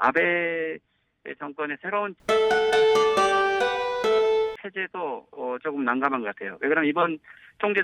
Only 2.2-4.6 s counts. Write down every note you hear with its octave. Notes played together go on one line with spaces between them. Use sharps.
A4 E5
F#5
A4 F#5
D5
G4 D5
B4 F#5
A4 E5